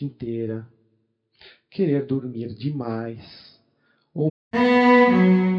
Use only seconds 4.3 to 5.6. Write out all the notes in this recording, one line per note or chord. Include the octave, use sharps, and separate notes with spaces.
B3
F#3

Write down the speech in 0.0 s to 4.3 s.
inteira, querer dormir demais, ou